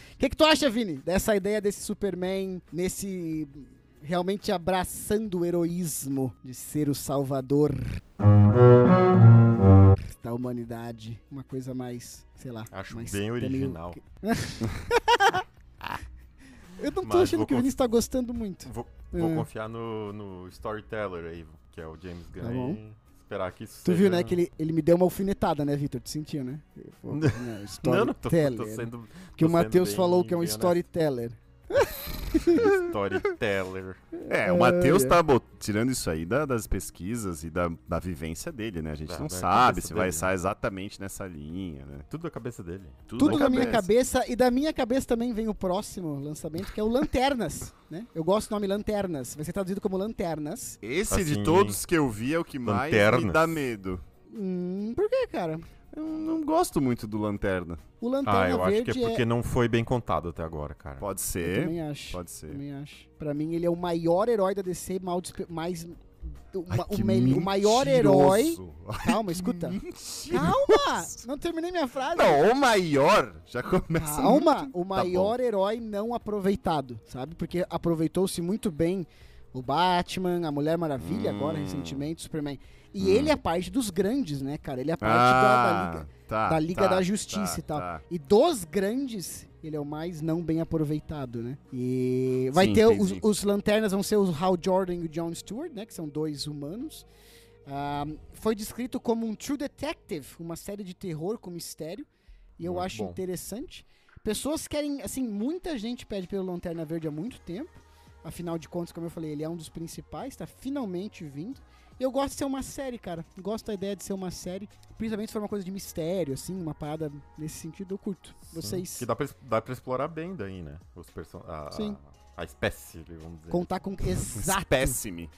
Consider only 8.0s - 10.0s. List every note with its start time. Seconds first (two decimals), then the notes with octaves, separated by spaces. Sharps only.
8.19 G#2
8.54 B2
8.88 F#3
9.19 A#2
9.60 G2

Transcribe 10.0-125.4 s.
da humanidade? Uma coisa mais, sei lá. Acho mais bem meio- original. Eu não tô Mas achando que o conf- Vinícius tá gostando muito. Vou, vou É. confiar no, no storyteller aí, que é o James Gunn. Tá bom. e esperar que isso Tu seja... viu, né, que ele, ele me deu uma alfinetada, né, Vitor? Tu sentiu, né? Não, né, Não, não, tô, tô storyteller. sendo que o Matheus falou que é um bem honesto. storyteller. É, o Matheus tá bot- tirando isso aí da- das pesquisas e da, da vivência dele, né? A gente Da- não da sabe cabeça se vai dele, estar exatamente nessa linha, né? Tudo da cabeça dele. Tudo da minha cabeça e da minha cabeça também vem o próximo lançamento, que é o Lanternas, né? Eu gosto do nome Lanternas. Vai ser traduzido como Lanternas. Esse de Assim, todos que eu vi é o que mais me Lanternas. dá medo. Hum, por que, cara? Eu não gosto muito do Lanterna. O Lanterna Ah, eu acho Verde que é porque não foi bem contado até agora, cara. Pode Eu ser. também acho. Pode ser. Também acho. Pra mim, ele é o maior herói da DC, mal despe- mais. O, Ai, o o maior herói. Calma, escuta. Mentira. Calma! Não terminei minha frase. Não, o maior já começa. Calma! muito- O Tá maior herói não aproveitado, sabe? Porque aproveitou-se muito bem o Batman, a Mulher Maravilha, agora, Hum. recentemente, o Superman. E Hum. ele é parte dos grandes, né, cara? Ele é parte Ah, da, da Liga. tá, da Liga tá, da Justiça tá, e tal. tá. E dos grandes, ele é o mais não bem aproveitado, né? E vai Sim, ter os, os lanternas vão ser o Hal Jordan e o John Stewart, né? Que são dois humanos. Ah, foi descrito como um True Detective, uma série de terror com mistério. E eu Muito acho bom. interessante. Pessoas querem, assim, muita gente pede pelo Lanterna Verde há muito tempo. Afinal de contas, como eu falei, ele é um dos principais, tá finalmente vindo. E eu gosto de ser uma série, cara. Gosto da ideia de ser uma série. Principalmente se for uma coisa de mistério, assim, uma parada nesse sentido, eu curto. Vocês Que dá pra, dá pra explorar bem daí, né? Os person... a, Sim. A, a espécie, vamos dizer. contar com. Exato. Péssime.